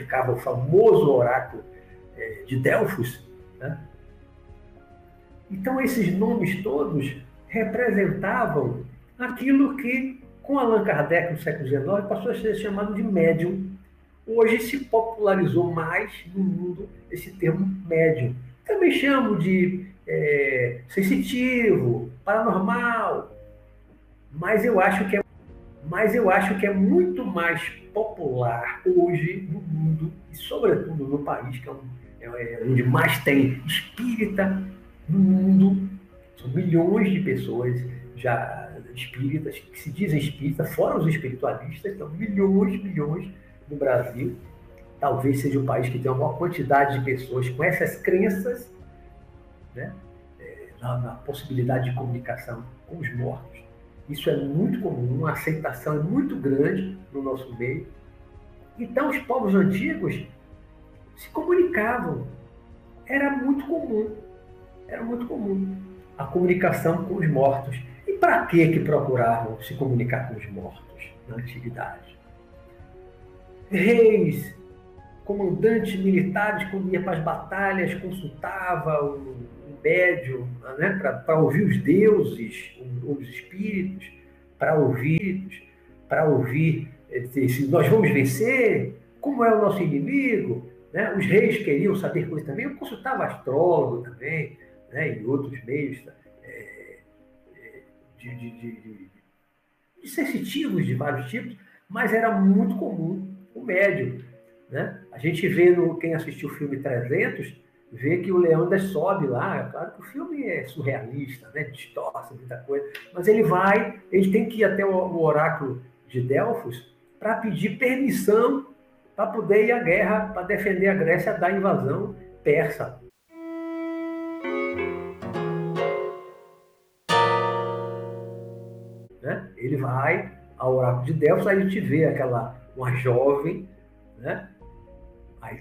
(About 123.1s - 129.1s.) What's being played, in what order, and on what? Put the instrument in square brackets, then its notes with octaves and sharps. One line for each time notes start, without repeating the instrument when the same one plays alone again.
[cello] E4
[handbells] C4 F4 [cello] G#4 C#5
[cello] F2 F3 [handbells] F4 G4 G#4
[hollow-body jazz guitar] F#2 A#2
E3 F3 G#4
F#4 G#4 A#4 C5 C#5 F5
[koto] A#2 F#3 B4 D5 D#5 A#5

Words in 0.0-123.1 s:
ficava o famoso oráculo é, de Delfos. Né? Então, esses nomes todos representavam aquilo que, com Allan Kardec no século XIX, passou a ser chamado de médium Hoje se popularizou mais no mundo esse termo médium. Também chamo de é, sensitivo, paranormal, mas eu acho que é mas eu acho que é muito mais popular hoje no mundo, e sobretudo no país, que é, um, é, é onde mais tem espírita no mundo. São milhões de pessoas já espíritas, que se dizem espíritas, fora os espiritualistas, então milhões, milhões no Brasil. Talvez seja o país que tem a maior quantidade de pessoas com essas crenças, né? É, na, na possibilidade de comunicação com os mortos. Isso é muito comum, a aceitação é muito grande no nosso meio. Então, os povos antigos se comunicavam. Era muito comum. Era muito comum a comunicação com os mortos. E para que que procuravam se comunicar com os mortos na antiguidade? Reis, comandantes militares, quando ia para as batalhas, consultava o médium né, para ouvir os deuses, os espíritos, para ouvir, para ouvir se nós vamos vencer, como é o nosso inimigo. Né? Os reis queriam saber coisas também. Eu consultava astrólogo também, né, e outros meios é de, de, de, de, sensitivos de vários tipos, mas era muito comum o médium. Né? A gente vê no quem assistiu o filme 300, vê que o Leandro sobe lá, é claro que o filme é surrealista, né? distorce muita coisa, mas ele vai, ele tem que ir até o, oráculo de Delfos para pedir permissão para poder ir à guerra, para defender a Grécia da invasão persa.